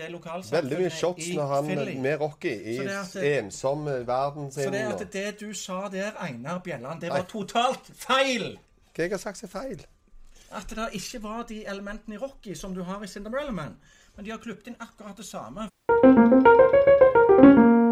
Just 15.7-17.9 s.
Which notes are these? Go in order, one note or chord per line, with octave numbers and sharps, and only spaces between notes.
A#4
C4
A#3
C4
A#4
C5
C#5
C#5
C5
A#4
G4
C4
C#4
A#3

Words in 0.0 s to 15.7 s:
det lokalsamfunnet Veldig mye shots når han Philly. med Rocky i er ensom verden sin. Så det er at det du sa der, Einar Bjelland, det var totalt feil! Hva jeg har sagt er feil? At det ikke var de elementene i Rocky som du har i Cinderella Man. Men de har klippet inn akkurat det samme.